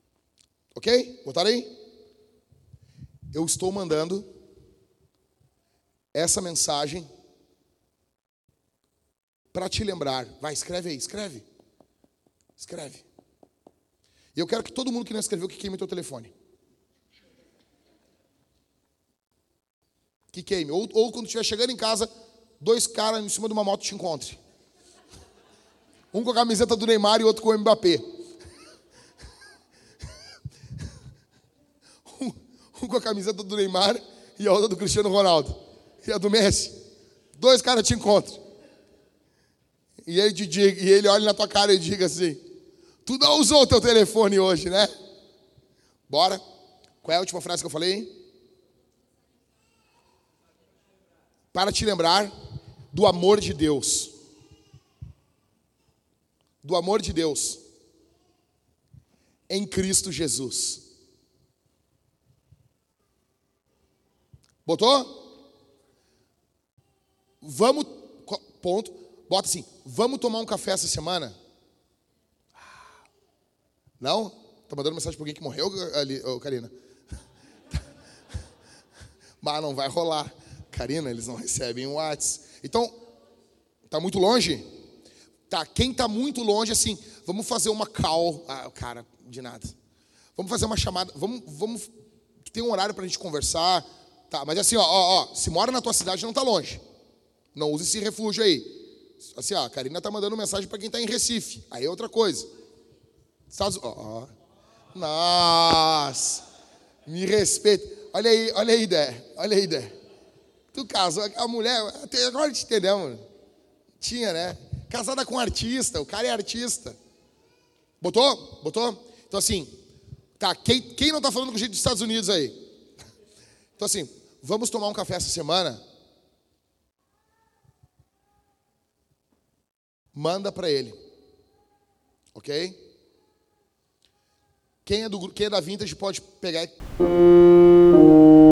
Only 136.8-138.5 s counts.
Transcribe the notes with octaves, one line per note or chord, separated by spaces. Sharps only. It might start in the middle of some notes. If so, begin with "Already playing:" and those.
F3
D#3